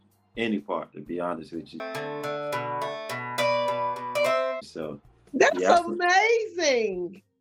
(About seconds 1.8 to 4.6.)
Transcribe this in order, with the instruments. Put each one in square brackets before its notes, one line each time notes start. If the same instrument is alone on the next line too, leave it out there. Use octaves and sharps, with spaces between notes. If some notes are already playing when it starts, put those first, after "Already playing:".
Already playing: [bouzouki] A3 C4
D3
D3
B2
A3
B2
B2 B4 D5
B2
B2
D5
C4 C5 E5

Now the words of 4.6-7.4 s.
So That's Yeah, I- amazing.